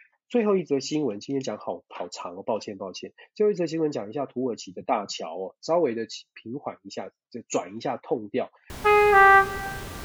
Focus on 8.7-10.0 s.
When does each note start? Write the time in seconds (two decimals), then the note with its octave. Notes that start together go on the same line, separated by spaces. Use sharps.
8.85 G#4
9.13 G4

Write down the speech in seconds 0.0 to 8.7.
最后一则新闻，今天讲好好长哦，抱歉抱歉。最后一则新闻讲一下土耳其的大桥哦，稍微的平缓一下，就转一下痛调。